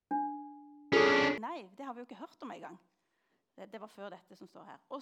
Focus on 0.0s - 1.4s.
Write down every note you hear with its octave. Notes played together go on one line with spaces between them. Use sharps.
D4
C#4 D4 F4 G#4 A4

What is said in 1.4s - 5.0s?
nei. Det har vi jo ikke hørt om engang. Det, det var før dette som står her. Og